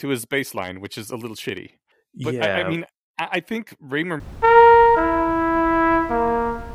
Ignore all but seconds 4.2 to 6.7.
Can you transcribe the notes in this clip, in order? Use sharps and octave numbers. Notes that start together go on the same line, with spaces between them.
A#4
E4
A#3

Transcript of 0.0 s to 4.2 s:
to his baseline, which is a little shitty. But yeah, I, I mean, I, I think Reimer